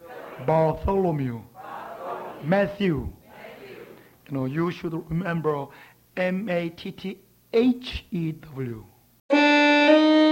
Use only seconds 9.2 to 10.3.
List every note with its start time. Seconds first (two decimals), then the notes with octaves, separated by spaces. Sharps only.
9.32 D4
9.88 D#4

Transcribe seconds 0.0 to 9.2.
Bartholomew, Matthew. You know, you should remember M A T T H E W.